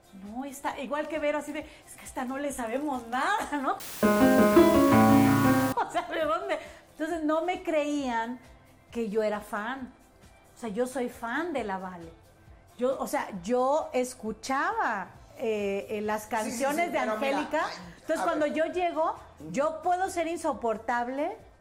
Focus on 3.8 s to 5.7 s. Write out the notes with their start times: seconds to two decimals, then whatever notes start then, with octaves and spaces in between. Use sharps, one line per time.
4.03 G#3
4.20 C4
4.38 G#3
4.56 E4
4.74 C#4
4.92 A2
5.09 C#3
5.27 C#3
5.44 C4